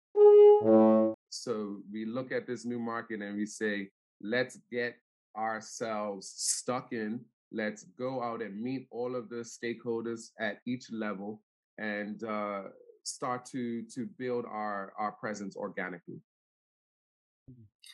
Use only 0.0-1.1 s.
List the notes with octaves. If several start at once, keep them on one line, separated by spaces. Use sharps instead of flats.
G#4
A2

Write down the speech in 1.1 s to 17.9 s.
So we look at this new market and we say, let's get ourselves stuck in. Let's go out and meet all of the stakeholders at each level and uh, start to to build our our presence organically. Mm-hmm.